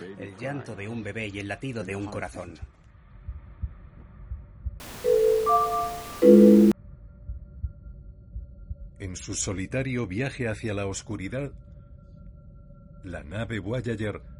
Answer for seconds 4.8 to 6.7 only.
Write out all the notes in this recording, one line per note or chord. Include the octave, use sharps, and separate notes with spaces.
A4 B4
F5 D6
G#3 C#4 E4 F4 A4 B4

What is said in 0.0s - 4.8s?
el llanto de un bebé y el latido de un corazón.